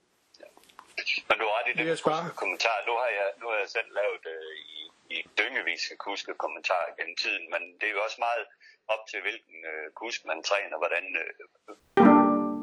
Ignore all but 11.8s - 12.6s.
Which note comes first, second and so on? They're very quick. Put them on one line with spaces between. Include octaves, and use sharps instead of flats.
G4 A#3 G3 D4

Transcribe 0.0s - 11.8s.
Ja. Men du har ret i det med kommentar. Nu har jeg, nu har jeg selv lavet øh, i, i dyngevis kuske kommentarer gennem tiden, men det er jo også meget op til, hvilken øh, kusk man træner, hvordan øh,